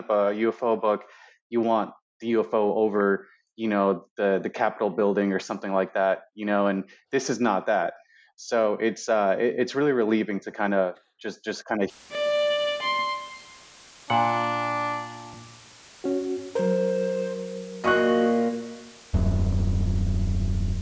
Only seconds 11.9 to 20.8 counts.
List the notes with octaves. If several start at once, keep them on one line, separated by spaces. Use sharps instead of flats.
D5
C6
A#2 D4 F#5
C#4 F#4
F#3 A#4 C5
A#2 F#4 D#5 C#6 F#6
D#1 F#2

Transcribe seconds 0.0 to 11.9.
up a UFO book, you want the UFO over you know the the Capitol building or something like that, you know, and this is not that. So it's uh, it, it's really relieving to kind of just just kind of